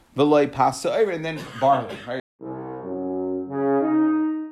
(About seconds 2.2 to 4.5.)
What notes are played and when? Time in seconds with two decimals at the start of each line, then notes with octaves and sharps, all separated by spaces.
2.41 C2
2.82 F#2
3.48 C#3
3.80 D#4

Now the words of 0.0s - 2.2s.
veloy pasta and then barley, right?